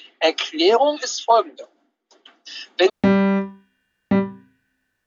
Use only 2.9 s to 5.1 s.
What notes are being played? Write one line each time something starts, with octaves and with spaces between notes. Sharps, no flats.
G3
G3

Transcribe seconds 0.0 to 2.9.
Erklärung ist folgende. Wenn